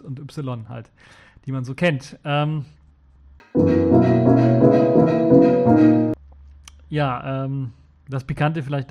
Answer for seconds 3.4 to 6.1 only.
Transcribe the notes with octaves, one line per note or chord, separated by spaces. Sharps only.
F#2 E3 B3
B2 F#3 A#3 E4
B2 A#3 C#4 E4
C#3 G#3 B3 E4
E3 A#3 E4
C#3 F#3 B3
A#2 A#3 D#4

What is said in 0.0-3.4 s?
und Y halt, die man so kennt. Ähm,